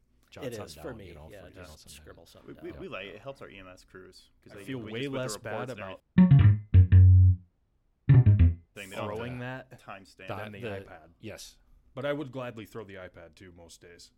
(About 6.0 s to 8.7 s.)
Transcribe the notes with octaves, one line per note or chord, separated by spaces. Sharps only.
F#3
C#3
F#2
G#2
F#2
F#2
C#3
B2
G#2
E2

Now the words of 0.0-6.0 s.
jot it something is down, for me. You know, yeah, for, you know, just scribble something We, down. we, we like it helps our EMS crews because I feel way less bad about